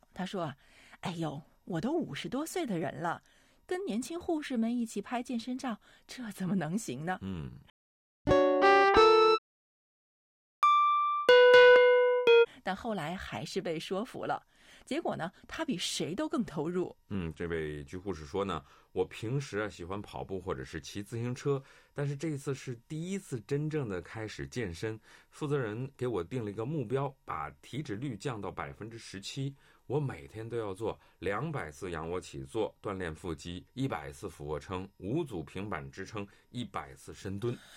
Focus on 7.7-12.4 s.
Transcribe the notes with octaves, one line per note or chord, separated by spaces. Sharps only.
D4 F#4 C#5
G4
F4 A4 A#4 E6
D6
B4
B4
B4
A#4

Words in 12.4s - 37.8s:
但后来还是被说服了。结果呢，他比谁都更投入。嗯，这位居护士说呢，我平时啊喜欢跑步或者是骑自行车，但是这一次是第一次真正的开始健身。负责人给我定了一个目标，把体脂率降到百分之十七。我每天都要做两百次仰卧起坐锻炼腹肌，一百次俯卧撑，五组平板支撑，一百次深蹲。